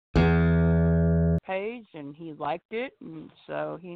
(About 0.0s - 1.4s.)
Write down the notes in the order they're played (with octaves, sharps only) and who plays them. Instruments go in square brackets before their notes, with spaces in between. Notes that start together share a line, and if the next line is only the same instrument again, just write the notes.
[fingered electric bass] E2